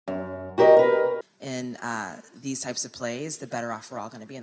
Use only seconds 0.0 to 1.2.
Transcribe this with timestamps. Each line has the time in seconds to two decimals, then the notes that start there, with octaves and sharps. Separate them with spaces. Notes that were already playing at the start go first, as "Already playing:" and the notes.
0.08 F#2
0.58 F#4 G4 A#4 C#5 D#5
0.77 A#4 B4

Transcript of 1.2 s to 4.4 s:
in uh, these types of plays, the better off we're all going to be in